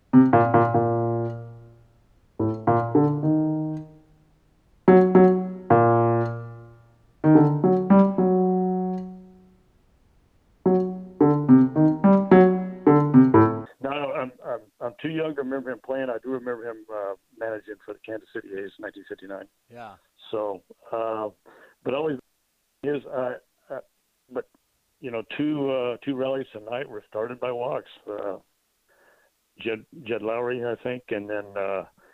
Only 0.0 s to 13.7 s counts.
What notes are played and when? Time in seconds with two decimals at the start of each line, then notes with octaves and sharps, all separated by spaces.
0.13 C3
0.33 A#2
0.54 A#2
0.74 A#2
2.39 A2
2.67 A#2
2.95 D3
3.23 D#3
4.88 F#3
5.15 F#3
5.70 A#2
7.24 D#3
7.35 D3
7.64 F#3
7.90 G3
8.18 F#3
10.66 F#3
11.21 D3
11.49 C3
11.76 D#3
12.04 G3
12.31 F#3
12.87 D3
13.14 C3
13.34 A2